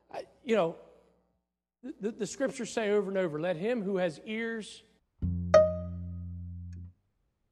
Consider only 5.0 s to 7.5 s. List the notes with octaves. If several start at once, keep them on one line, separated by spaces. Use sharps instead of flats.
F2
D#5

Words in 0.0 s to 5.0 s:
you know, the, the scriptures say over and over let him who has ears